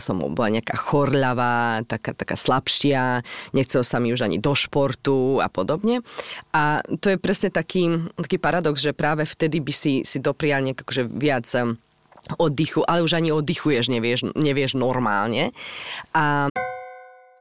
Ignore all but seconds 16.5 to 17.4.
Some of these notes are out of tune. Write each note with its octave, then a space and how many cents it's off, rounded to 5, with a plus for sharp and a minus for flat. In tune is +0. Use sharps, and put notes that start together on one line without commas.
C5 -35 F#5 +0 C6 +0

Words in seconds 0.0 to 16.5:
som bola nejaká chorľavá, taká, taká slabšia, nechcel sa mi už ani do športu a podobne. A to je presne taký, taký paradox, že práve vtedy by si, si doprial nejak akože viac oddychu, ale už ani oddychuješ, nevieš, nevieš normálne. A